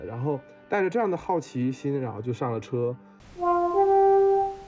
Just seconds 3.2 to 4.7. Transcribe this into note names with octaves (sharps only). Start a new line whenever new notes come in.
F4
G4